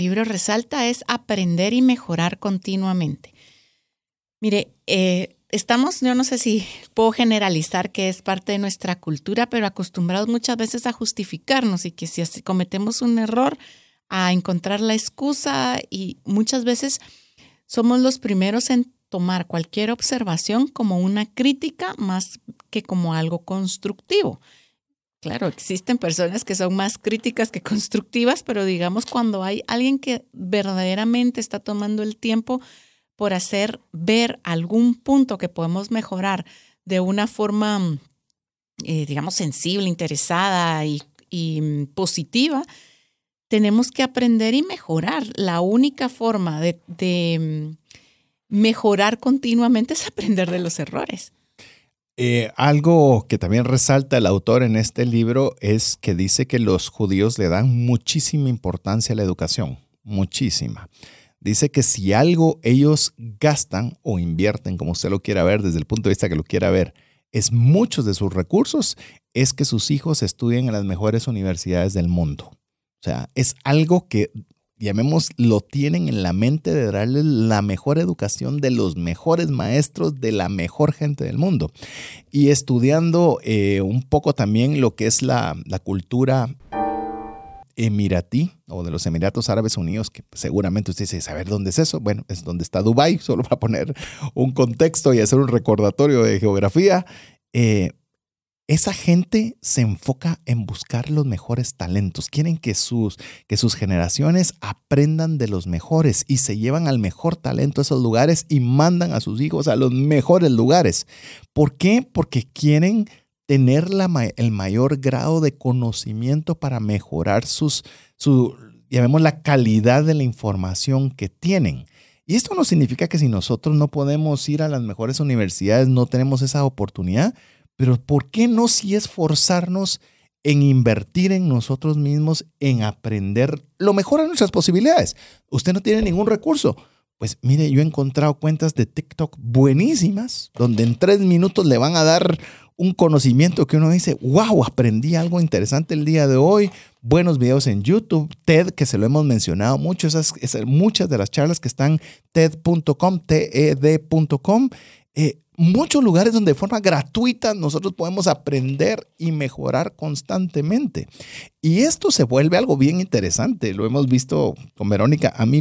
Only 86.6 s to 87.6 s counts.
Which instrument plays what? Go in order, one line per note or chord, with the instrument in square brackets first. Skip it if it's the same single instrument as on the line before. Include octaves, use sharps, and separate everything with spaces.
[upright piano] A2 A3 D#4 A#4 D5 [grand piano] G5